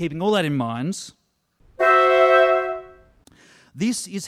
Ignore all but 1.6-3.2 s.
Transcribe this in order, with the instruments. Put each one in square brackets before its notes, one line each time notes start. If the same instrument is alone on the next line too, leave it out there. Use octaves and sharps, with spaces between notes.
[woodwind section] F#4 C5 E5